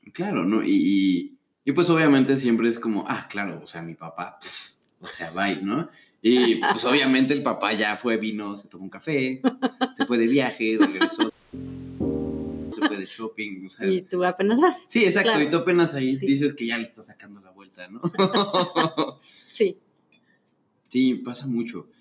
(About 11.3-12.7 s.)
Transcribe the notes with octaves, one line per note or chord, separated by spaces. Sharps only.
F1
D#2 D#3 A#3 C#4